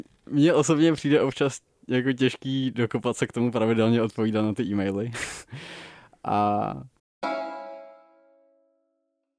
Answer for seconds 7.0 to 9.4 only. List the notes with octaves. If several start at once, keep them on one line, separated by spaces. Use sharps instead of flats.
C#4 E4 F5